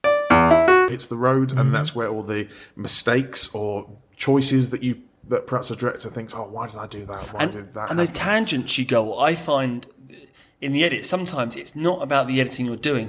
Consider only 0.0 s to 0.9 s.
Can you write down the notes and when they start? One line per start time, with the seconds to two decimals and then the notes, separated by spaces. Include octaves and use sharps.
0.04 D5
0.30 E2
0.51 E4
0.68 F#4